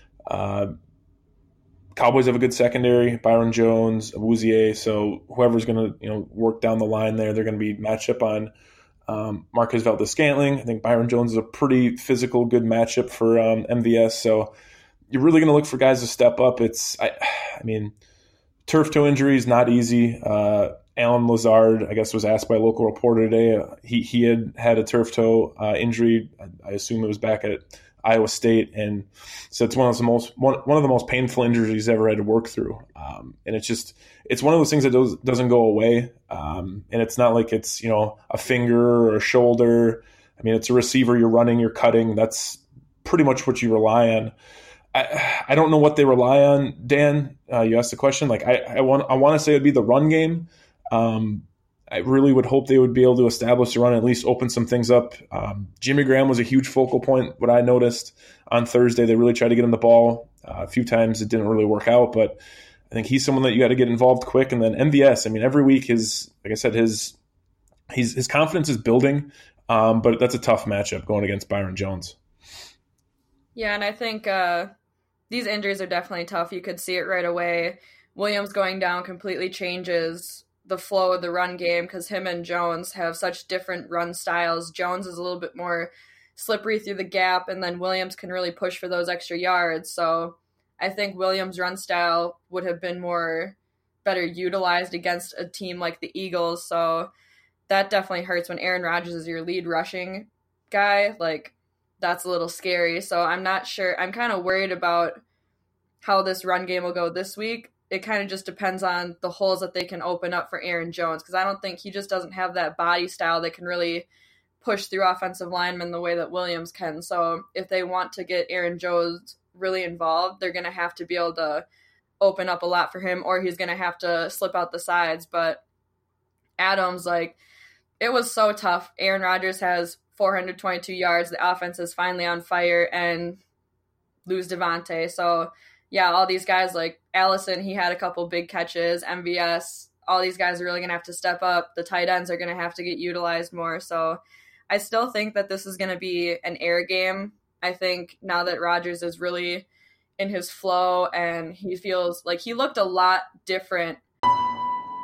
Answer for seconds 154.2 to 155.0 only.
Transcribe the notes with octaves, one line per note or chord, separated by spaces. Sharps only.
B5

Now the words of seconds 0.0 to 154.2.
Uh, Cowboys have a good secondary, Byron Jones, Awuzie. So whoever's going to you know work down the line there, they're going to be matchup on um, Marquez Valdes-Scantling. I think Byron Jones is a pretty physical, good matchup for um, MVS. So you're really going to look for guys to step up. It's I, I mean, turf toe injury is not easy. Uh, Allen Lazard, I guess, was asked by a local reporter today. Uh, he he had had a turf toe uh, injury. I, I assume it was back at Iowa State, and so it's one of the most one, one of the most painful injuries he's ever had to work through. Um, and it's just it's one of those things that does, doesn't go away. Um, and it's not like it's you know a finger or a shoulder. I mean, it's a receiver. You're running, you're cutting. That's pretty much what you rely on. I, I don't know what they rely on. Dan, uh, you asked the question. Like I, I want I want to say it'd be the run game. Um, I really would hope they would be able to establish the run, at least open some things up. Um, Jimmy Graham was a huge focal point. What I noticed on Thursday, they really tried to get him the ball uh, a few times. It didn't really work out, but I think he's someone that you got to get involved quick. And then MVS, I mean, every week his, like I said, his his his confidence is building, um, but that's a tough matchup going against Byron Jones. Yeah, and I think uh, these injuries are definitely tough. You could see it right away. Williams going down completely changes the flow of the run game because him and Jones have such different run styles. Jones is a little bit more slippery through the gap, and then Williams can really push for those extra yards. So I think Williams' run style would have been more better utilized against a team like the Eagles. So that definitely hurts when Aaron Rodgers is your lead rushing guy. Like that's a little scary. So I'm not sure. I'm kind of worried about how this run game will go this week. It kind of just depends on the holes that they can open up for Aaron Jones because I don't think he just doesn't have that body style that can really push through offensive linemen the way that Williams can. So if they want to get Aaron Jones really involved, they're going to have to be able to open up a lot for him or he's going to have to slip out the sides. But Adams, like, it was so tough. Aaron Rodgers has 422 yards. The offense is finally on fire and lose Davante. So, yeah, all these guys like Allison, he had a couple big catches. MVS, all these guys are really going to have to step up. The tight ends are going to have to get utilized more. So, I still think that this is going to be an air game. I think now that Rodgers is really in his flow and he feels like he looked a lot different